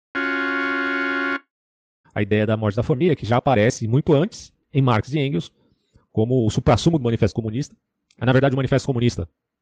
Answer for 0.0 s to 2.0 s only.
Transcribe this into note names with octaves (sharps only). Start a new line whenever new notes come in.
C#4 F4 F#4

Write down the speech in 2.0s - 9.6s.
a ideia da morte da família, que já aparece muito antes em Marx e Engels, como o suprassumo do Manifesto Comunista. Na verdade, o Manifesto Comunista